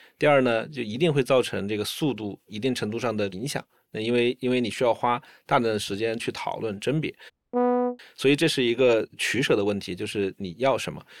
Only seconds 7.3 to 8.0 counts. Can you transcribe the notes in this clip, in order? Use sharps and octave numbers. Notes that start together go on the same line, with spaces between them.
B3